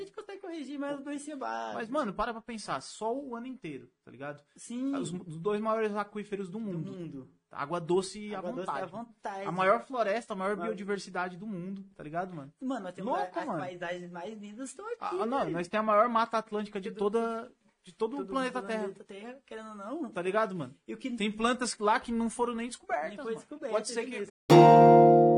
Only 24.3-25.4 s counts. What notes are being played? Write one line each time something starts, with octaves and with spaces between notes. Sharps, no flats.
D#3 F3 A#3 A#5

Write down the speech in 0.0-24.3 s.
gente consegue corrigir, mas o doença baixa. Mas, mano, para pra pensar, só o ano inteiro, tá ligado? Sim, Os, os dois maiores aquíferos do do mundo. mundo. Água doce à Água doce vontade. à vontade. A maior floresta, a maior Maior- biodiversidade do mundo, tá ligado, mano? Mano, nós temos Louco, as mano. paisagens mais lindas estão aqui. Ah, não, velho. nós temos a maior mata atlântica de toda. De todo, o Todo planeta mundo Terra. planeta Terra, querendo ou não. Tá ligado, mano? E o que Tem plantas lá que não foram nem descobertas. Nem descoberto, Pode ser que mesmo.